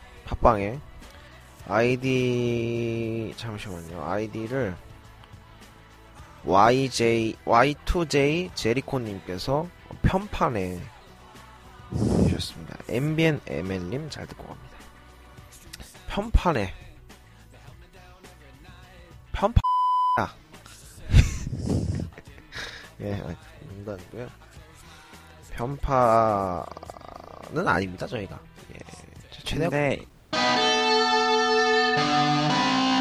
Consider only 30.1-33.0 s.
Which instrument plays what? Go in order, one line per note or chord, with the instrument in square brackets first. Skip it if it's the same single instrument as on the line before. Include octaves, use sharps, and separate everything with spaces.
[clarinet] B3 [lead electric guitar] D#4 B4
[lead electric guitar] A4
D3
C4 B5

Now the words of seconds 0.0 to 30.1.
팟빵에. 아이디, 잠시만요. 아이디를 YJ, Y2J 제리코님께서 편판에 주셨습니다. MBN ML님 잘 듣고 갑니다. 편판에. 편판, 야. 예, 아, 농담이고요. 편파는 아닙니다, 저희가. 예, 최대한, 근데